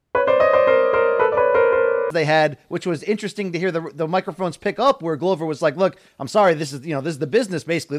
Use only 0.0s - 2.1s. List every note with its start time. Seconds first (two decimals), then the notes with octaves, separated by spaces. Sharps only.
0.15 B4 C#5
0.27 C5 D5
0.40 C#5 D#5
0.53 C5 D5
0.67 A#4 C5
0.93 A#4 C5
1.19 A4 B4
1.32 D5
1.37 B4 C#5
1.54 A#4 C5
1.72 A#4 C5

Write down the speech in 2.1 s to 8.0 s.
they had, which was interesting to hear the, the microphones pick up where Glover was like, "Look, I'm sorry, this is, you know, this is the business basically.